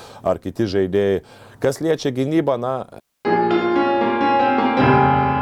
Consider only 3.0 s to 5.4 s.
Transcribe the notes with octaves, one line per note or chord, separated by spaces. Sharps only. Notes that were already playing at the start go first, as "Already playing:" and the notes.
A#1 A#2 F3 G#4
F4
C#4
A#3
C#4
C4
A#3
F1 D#2 C#3 G3 C4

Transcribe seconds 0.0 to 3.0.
ar kiti žaidėjai. Kas liečia gynybą, na,